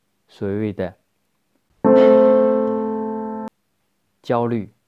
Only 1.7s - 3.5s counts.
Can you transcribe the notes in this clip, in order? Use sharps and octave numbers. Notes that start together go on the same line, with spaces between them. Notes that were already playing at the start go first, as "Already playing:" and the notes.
A3 C4